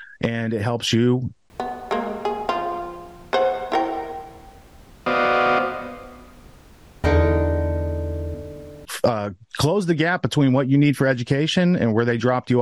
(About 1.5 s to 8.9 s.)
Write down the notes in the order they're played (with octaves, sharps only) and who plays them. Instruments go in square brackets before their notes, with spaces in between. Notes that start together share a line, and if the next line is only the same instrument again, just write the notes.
[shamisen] B3
G#3 A#3
G#4
F3 F4
B4 C5 F#5
E4 A#4 G5
[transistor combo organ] B3 F#4 C5 D5 D#5 F5
[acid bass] E2 [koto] D3 D#4 A#4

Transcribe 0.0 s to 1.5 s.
and it helps you